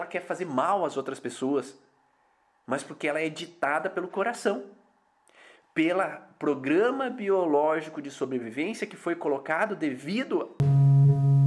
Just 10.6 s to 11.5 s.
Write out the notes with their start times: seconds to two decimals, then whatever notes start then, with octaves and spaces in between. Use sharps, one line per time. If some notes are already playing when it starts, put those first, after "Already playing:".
Already playing: C#3
11.08 C#3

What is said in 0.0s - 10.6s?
quer fazer mal às outras pessoas, mas porque ela é ditada pelo coração pelo programa biológico de sobrevivência que foi colocado devido